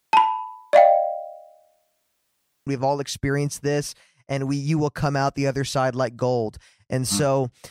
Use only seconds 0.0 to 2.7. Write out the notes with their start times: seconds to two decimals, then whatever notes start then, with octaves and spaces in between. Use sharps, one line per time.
0.13 A5 B5
0.73 D5 D#5 F5 G5